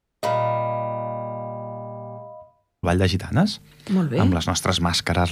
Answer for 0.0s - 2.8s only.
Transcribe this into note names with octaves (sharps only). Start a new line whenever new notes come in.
A#2 G3 D#5 F5 B5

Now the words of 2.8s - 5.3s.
Ball de Gitanes. Molt bé. Amb les nostres màscares,